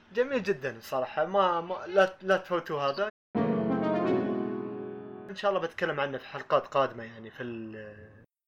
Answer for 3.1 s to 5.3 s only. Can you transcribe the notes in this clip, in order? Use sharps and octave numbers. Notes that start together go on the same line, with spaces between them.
F#2 C#3 E3 A3 A#3 C#4
C4
D#4
F4
B2 G#3 C#4 E4 F#4